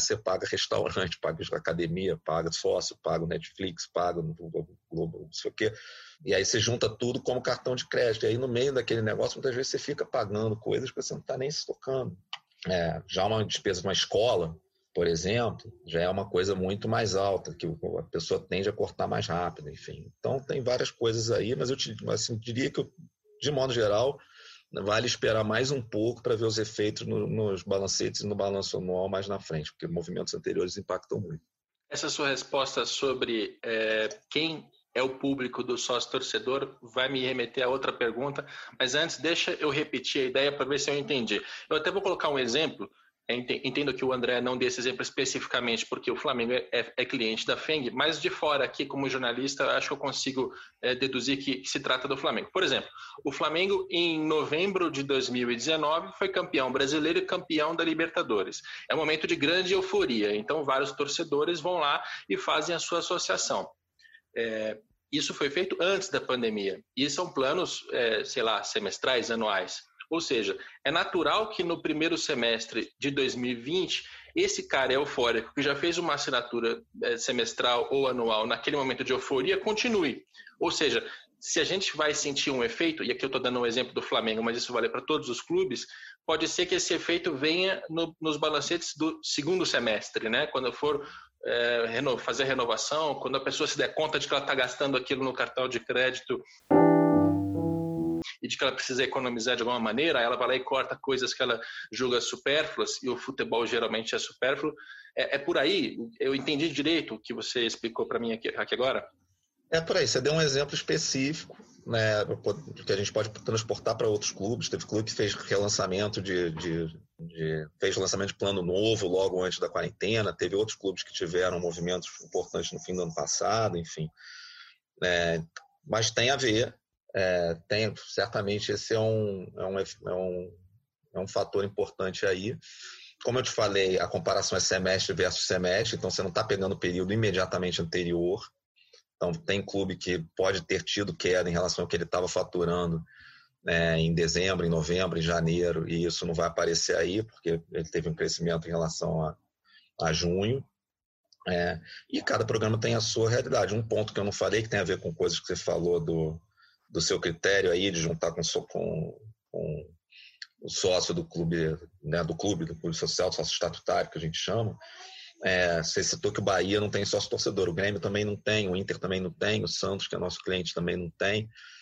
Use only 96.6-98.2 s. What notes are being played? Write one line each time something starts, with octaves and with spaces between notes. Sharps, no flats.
E3 D4 G4
G2
E3
E2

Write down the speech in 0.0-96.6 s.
Você paga restaurante, paga academia, paga sócio, paga Netflix, paga Globo, não sei o quê. E aí você junta tudo como cartão de crédito. E aí no meio daquele negócio, muitas vezes você fica pagando coisas que você não está nem se tocando. É, já uma despesa de uma escola, por exemplo, já é uma coisa muito mais alta, que a pessoa tende a cortar mais rápido, enfim. Então, tem várias coisas aí, mas eu te, assim, diria que, de modo geral, vale esperar mais um pouco para ver os efeitos no, nos balancetes e no balanço anual mais na frente, porque movimentos anteriores impactam muito. Essa sua resposta sobre é, quem é o público do sócio torcedor vai me remeter a outra pergunta, mas antes deixa eu repetir a ideia para ver se eu entendi. Eu até vou colocar um exemplo Entendo que o André não dê esse exemplo especificamente porque o Flamengo é, é, é, cliente da FENG, mas de fora aqui, como jornalista, acho que eu consigo é, deduzir que, se trata do Flamengo. Por exemplo, o Flamengo, em novembro de 2019, foi campeão brasileiro e campeão da Libertadores. É um momento de grande euforia, então vários torcedores vão lá e fazem a sua associação. É, isso foi feito antes da pandemia, e são planos, é, sei lá, semestrais, anuais. Ou seja, é natural que no primeiro semestre de 2020, esse cara eufórico que já fez uma assinatura eh, semestral ou anual naquele momento de euforia continue. Ou seja, se a gente vai sentir um efeito, e aqui eu estou dando um exemplo do Flamengo, mas isso vale para todos os clubes, pode ser que esse efeito venha no, nos balancetes do segundo semestre, né? Quando for é, fazer renovação, quando a pessoa se der conta de que ela está gastando aquilo no cartão de crédito